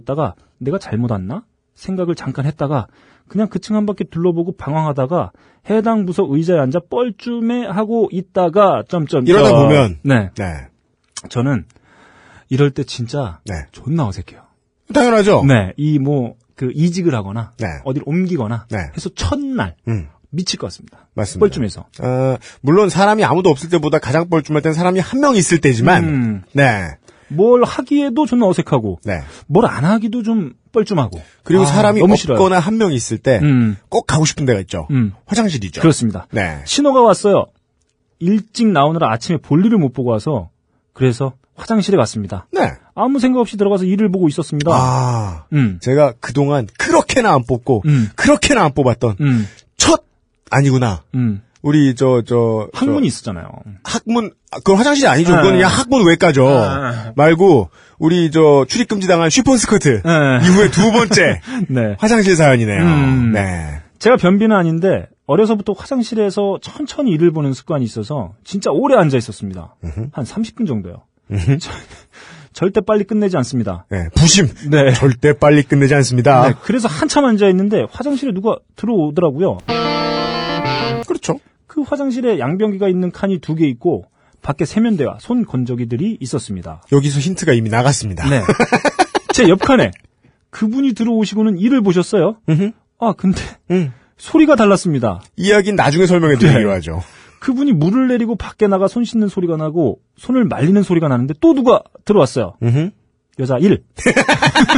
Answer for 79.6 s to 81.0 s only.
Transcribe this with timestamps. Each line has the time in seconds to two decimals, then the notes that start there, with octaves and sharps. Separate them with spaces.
79.69 E3 A#3
79.85 D4
80.01 A#3
80.17 F4
80.34 F4
80.49 D4
80.64 C3 A4
80.81 A#3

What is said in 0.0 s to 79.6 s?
있다가 내가 잘못 왔나? 생각을 잠깐 했다가 그냥 그층한 바퀴 둘러보고 방황하다가 해당 부서 의자에 앉아 뻘쭘해 하고 있다가 점점 이러다 보면 네 네. 저는 이럴 때 진짜 네. 존나 어색해요. 당연하죠. 네, 이뭐그 이직을 하거나 네. 어디를 옮기거나 네. 해서 첫날 음. 미칠 것 같습니다. 맞습니다. 뻘쭘해서. 어, 물론 사람이 아무도 없을 때보다 가장 뻘쭘할 땐 사람이 한명 있을 때지만, 음, 네, 뭘 하기에도 존나 어색하고 네. 뭘안 하기도 좀 뻘쭘하고. 그리고 아, 사람이 너무 싫어요. 없거나 한명 있을 때, 음, 꼭 가고 싶은 데가 있죠. 음, 화장실이죠. 그렇습니다. 네. 신호가 왔어요. 일찍 나오느라 아침에 볼일을 못 보고 와서 그래서 화장실에 갔습니다. 네. 아무 생각 없이 들어가서 일을 보고 있었습니다. 아, 음, 제가 그동안 그렇게나 안 뽑고, 음, 그렇게나 안 뽑았던, 음, 첫, 아니구나. 음. 우리, 저, 저, 학문이 저 있었잖아요. 학문, 아, 그건 화장실이 아니죠. 아. 그건 그냥 학문 외과죠. 아. 말고, 우리, 저, 출입 금지 당한 쉬폰 스커트. 네. 이후에 두 번째, 네. 화장실 사연이네요. 음. 네. 제가 변비는 아닌데 어려서부터 화장실에서 천천히 일을 보는 습관이 있어서 진짜 오래 앉아 있었습니다. 한 30분 정도요. 저- 절대 빨리 끝내지 않습니다. 네. 부심. 네. 절대 빨리 끝내지 않습니다. 네, 그래서 한참 앉아 있는데 화장실에 누가 들어오더라고요.